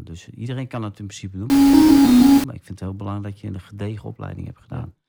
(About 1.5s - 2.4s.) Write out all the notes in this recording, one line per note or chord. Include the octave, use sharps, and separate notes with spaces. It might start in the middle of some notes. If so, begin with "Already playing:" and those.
Already playing: C#4
D#4
C#4
B3
C#4